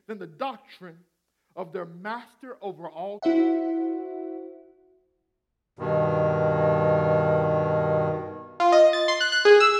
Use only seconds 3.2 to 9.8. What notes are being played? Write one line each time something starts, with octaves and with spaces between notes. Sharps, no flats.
E4 F#4 C5 E5 F#5
G2 B2 D#3
F4
D#5
A6
C6
F#6
F#6
G#4
E6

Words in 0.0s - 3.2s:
than the doctrine of their master over all